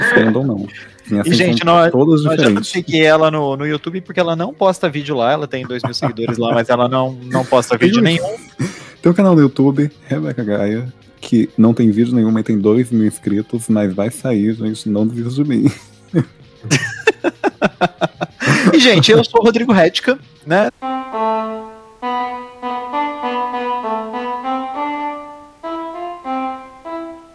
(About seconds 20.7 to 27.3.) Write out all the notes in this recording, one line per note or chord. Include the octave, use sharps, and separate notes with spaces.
C4
A3
B3
B3
D4
B3
B3
A3
B3
C4
D4
E4
F4
C4
E4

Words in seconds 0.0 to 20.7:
senha ou não. Minhas E, gente, não, todas não adianta diferentes. seguir ela no, no YouTube porque ela não posta vídeo lá. Ela tem 2 mil seguidores lá, mas ela não, não posta vídeo nenhum. Tem um canal no YouTube, Rebeca Gaia, que não tem vídeo nenhum, mas tem 2 mil inscritos, mas vai sair, gente, não desista de mim. E, gente, eu sou o Rodrigo Retka, né?